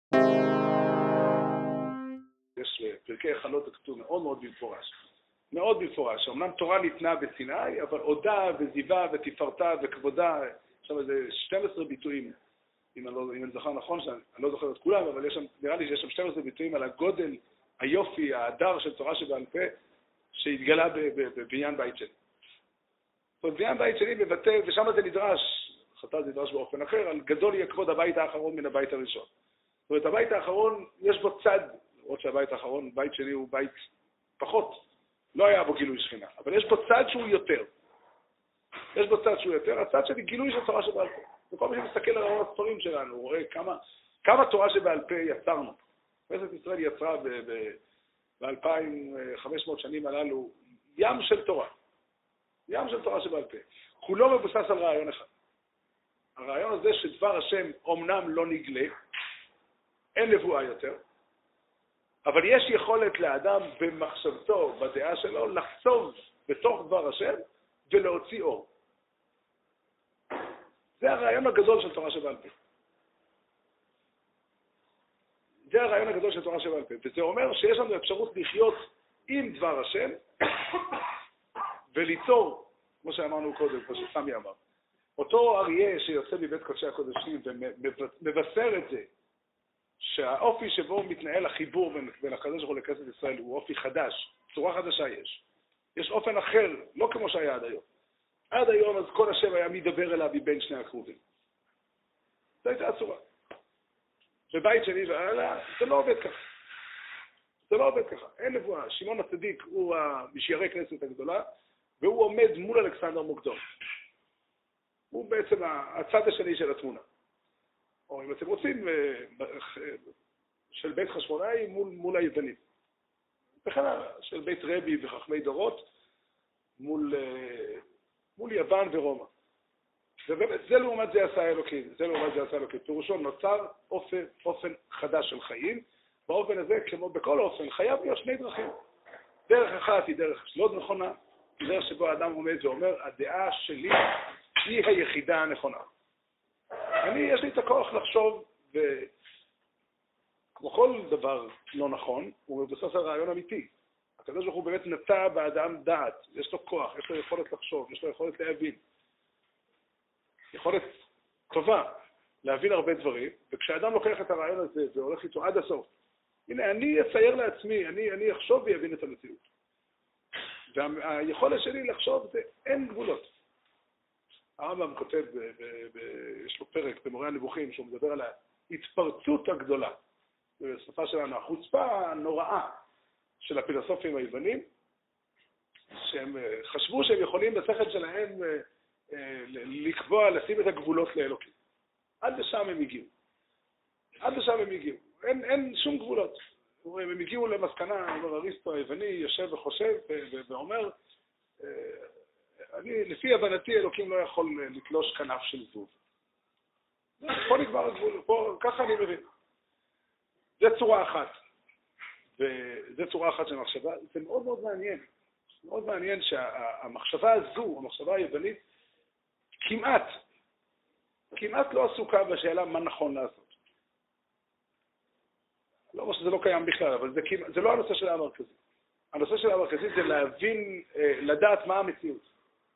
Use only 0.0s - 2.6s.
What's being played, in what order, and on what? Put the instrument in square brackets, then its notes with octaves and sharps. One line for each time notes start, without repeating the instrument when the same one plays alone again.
[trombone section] C3 D#3 G#3 [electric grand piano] C4 [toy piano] G4 E5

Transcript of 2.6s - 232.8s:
יש פרקי חלות כתוב מאוד מאוד במפורש. מאוד במפורש. אמנם תורה ניתנה בסיני, אבל עודה וזיווה ותפארתה וכבודה, שם איזה 12 ביטויים אם אני, לא, אם אני זוכר נכון, שאני לא זוכר את כולם, אבל שם, נראה לי שיש שם 12 ביטויים על הגודל, היופי, ההדר של תורה שבעל פה, שהתגלה בבניין בית שלי. זאת אומרת, בניין בית שלי מבטא, ושם זה נדרש, חטא זה נדרש באופן אחר, על גדול יהיה כבוד הבית האחרון מן הבית הראשון. זאת אומרת, הבית האחרון, יש בו צד, למרות שהבית האחרון, בית שלי הוא בית פחות, לא היה בו גילוי שכינה, אבל יש בו צד שהוא יותר. יש בו צד שהוא יותר, הצד שלי גילוי של תורה שבעל פה. וכל מי שמסתכל על הספרים שלנו, רואה כמה, כמה תורה שבעל פה יצרנו. כנסת ישראל יצרה ב-2500 שנים הללו ים של תורה. ים של תורה שבעל פה. כולו מבוסס על רעיון אחד. הרעיון הזה שדבר השם אומנם לא נגלה, אין נבואה יותר, אבל יש יכולת לאדם במחשבתו, בדעה שלו, לחצוב בתוך דבר השם ולהוציא אור. זה הרעיון הגדול של תורה שבעל פה. זה הרעיון הגדול של תורה שבעל פה. וזה אומר שיש לנו אפשרות לחיות עם דבר השם וליצור, כמו שאמרנו קודם, כמו שסמי אמר. אותו אריה שיוצא מבית קודשי הקודשים ומבשר את זה, שהאופי שבו מתנהל החיבור בין, בין הקדוש ברוך הוא לכנסת ישראל הוא אופי חדש, צורה חדשה יש. יש אופן אחר, לא כמו שהיה עד היום. עד היום אז כל השם היה מדבר אליו מבין שני הכרובים. זו הייתה הצורה. בבית שני והלאה, זה לא עובד ככה. זה לא עובד ככה, אין נבואה. שמעון הצדיק הוא משיירי כנסת הגדולה, והוא עומד מול אלכסנדר מוקדון. הוא בעצם הצד השני של התמונה. או אם אתם רוצים, אה, של בית חשמונאי מול, מול היוונים. וכן של בית רבי וחכמי דורות מול אה, מול יוון ורומא. ובאמת, זה לעומת זה עשה אלוקים, זה לעומת זה עשה אלוקים. פירושו נוצר אופן, אופן חדש של חיים. באופן הזה, כמו בכל אופן, חייב להיות שני דרכים. דרך אחת היא דרך לא נכונה, היא דרך שבו האדם עומד ואומר, הדעה שלי היא היחידה הנכונה. אני, יש לי את הכוח לחשוב, וכמו כל דבר לא נכון, הוא מבוסס על רעיון אמיתי. הקדוש ברוך הוא באמת נטע באדם דעת, יש לו כוח, יש לו יכולת לחשוב, יש לו יכולת להבין. יכולת טובה להבין הרבה דברים, וכשאדם לוקח את הרעיון הזה והולך איתו עד הסוף, הנה, אני אצייר לעצמי, אני, אני אחשוב ויבין את המציאות. והיכולת שלי לחשוב זה אין גבולות. הרמב"ם כותב, ב, ב, ב, יש לו פרק במורה הנבוכים, שהוא מדבר על ההתפרצות הגדולה. בשפה שלנו, החוצפה הנוראה של הפילוסופים היוונים, שהם אה, חשבו שהם יכולים בשכל שלהם אה, אה, לקבוע, לשים את הגבולות לאלוקים. עד לשם הם הגיעו. עד לשם הם הגיעו. אין, אין שום גבולות. הם הגיעו למסקנה, אומר אריסטו היווני, יושב וחושב ואומר, אני, לפי הבנתי, אלוקים לא יכול לתלוש כנף של זבוב. פה נגמר הגבול, פה, ככה אני מבין. זה צורה אחת. וזו צורה אחת של מחשבה. זה מאוד מאוד מעניין. מאוד מעניין שהמחשבה הזו, המחשבה היוונית, כמעט, כמעט לא עסוקה בשאלה מה נכון לעשות. לא אומר שזה לא קיים בכלל, אבל זה, זה לא הנושא של המרכזי. הנושא של המרכזי זה להבין, אה, לדעת מה המציאות,